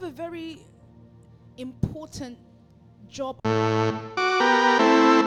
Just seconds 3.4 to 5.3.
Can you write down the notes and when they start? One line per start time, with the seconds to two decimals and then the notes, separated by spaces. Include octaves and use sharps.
3.45 A2
4.17 F#4 D6
4.40 B3 G4 A#4
4.79 A3 C4 E4